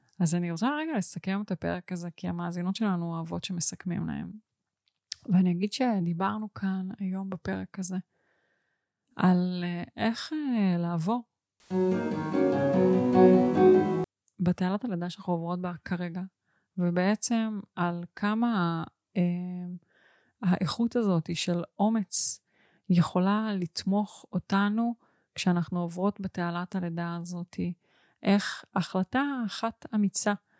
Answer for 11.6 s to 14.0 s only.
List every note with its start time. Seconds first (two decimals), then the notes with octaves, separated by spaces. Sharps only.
11.70 F#3
11.91 A#3 D#4
12.11 D#3
12.32 A#3 C#4 F#4
12.52 C#3
12.73 F#3 B3
12.93 B2
13.13 F#3 B3 F#4
13.33 E3
13.54 G#3 D#4 F#4
13.74 E3